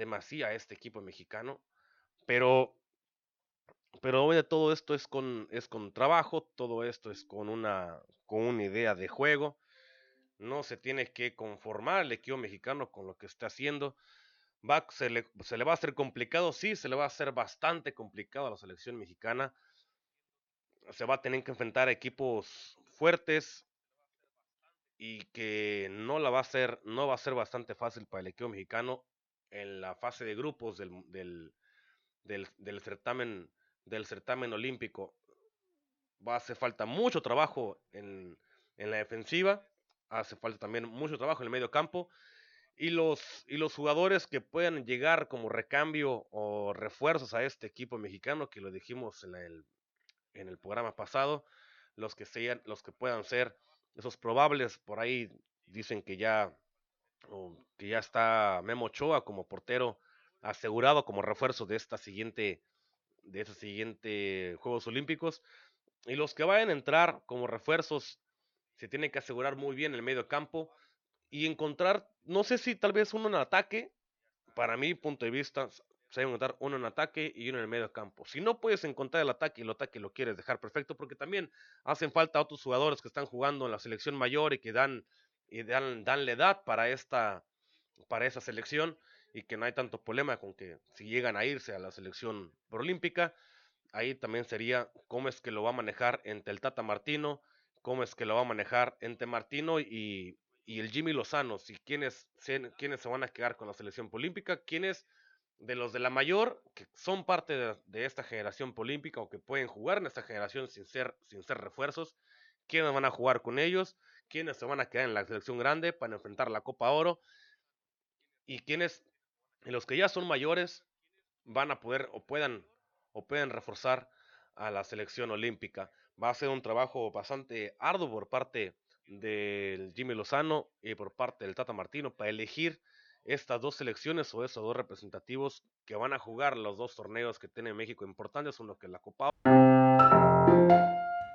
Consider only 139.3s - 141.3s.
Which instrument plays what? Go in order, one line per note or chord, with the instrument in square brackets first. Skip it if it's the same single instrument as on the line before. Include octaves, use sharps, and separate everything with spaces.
[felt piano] C3
E6
F1
F3
F5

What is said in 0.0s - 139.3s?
demasía a este equipo mexicano. Pero, pero todo esto es con, es con trabajo, todo esto es con una, con una idea de juego. No se tiene que conformar el equipo mexicano con lo que está haciendo se, le, se, le, va a hacer complicado, sí, se le va a hacer bastante complicado a la selección mexicana. Se va a tener que enfrentar a equipos fuertes y que no la va a hacer, no va a ser bastante fácil para el equipo mexicano en la fase de grupos del, del, del, certamen, del certamen olímpico. Va a hacer falta mucho trabajo en, en la defensiva, hace falta también mucho trabajo en el medio campo y los, y los jugadores que puedan llegar como recambio o refuerzos a este equipo mexicano, que lo dijimos en el, en el programa pasado, los que, sean, los que puedan ser esos probables, por ahí dicen que ya, que ya está Memo Ochoa como portero asegurado como refuerzo de esta siguiente, de este siguiente Juegos Olímpicos. Y los que vayan a entrar como refuerzos se tienen que asegurar muy bien el medio campo y encontrar, no sé si tal vez uno en ataque, para mi punto de vista, se debe encontrar uno en ataque y uno en el medio campo. Si no puedes encontrar el ataque y el ataque lo quieres dejar perfecto, porque también hacen falta otros jugadores que están jugando en la selección mayor y que dan, y dan, dan la edad para esta, para esa selección y que no hay tanto problema con que si llegan a irse a la selección olímpica, ahí también sería cómo es que lo va a manejar entre el Tata Martino, cómo es que lo va a manejar entre Martino y, y el Jimmy Lozano, si quiénes, quiénes se van a quedar con la selección olímpica, quiénes de los de la mayor, que son parte de, esta generación olímpica o que pueden jugar en esta generación sin ser, sin ser refuerzos, quiénes van a jugar con ellos, quiénes se van a quedar en la selección grande para enfrentar la Copa Oro y quiénes, los que ya son mayores, van a poder o puedan, o pueden reforzar a la selección olímpica. Va a ser un trabajo bastante arduo por parte del Jimmy Lozano y por parte del Tata Martino para elegir estas dos selecciones o esos dos representativos que van a jugar los dos torneos que tiene México importantes, uno que es la Copa